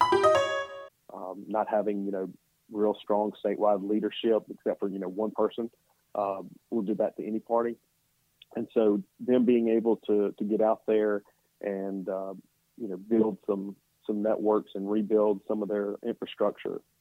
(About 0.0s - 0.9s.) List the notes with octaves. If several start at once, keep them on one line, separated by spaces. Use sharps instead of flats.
B5
G4
D#5
C#5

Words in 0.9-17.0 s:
um, not having, you know, real strong statewide leadership, except for, you know, one person um, will do that to any party. And so them being able to, to get out there and, uh, you know, build some, some networks and rebuild some of their infrastructure